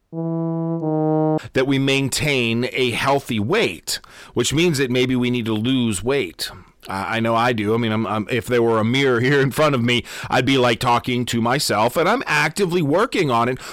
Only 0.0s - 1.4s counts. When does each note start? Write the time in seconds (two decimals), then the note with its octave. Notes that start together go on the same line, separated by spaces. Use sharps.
0.13 E3
0.82 D#3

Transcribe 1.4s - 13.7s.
that we maintain a healthy weight, which means that maybe we need to lose weight. I know I do. I mean, I'm, I'm, if there were a mirror here in front of me, I'd be like talking to myself, and I'm actively working on it.